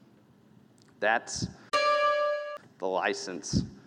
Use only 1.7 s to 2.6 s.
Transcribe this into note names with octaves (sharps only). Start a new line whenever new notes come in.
C#5 D5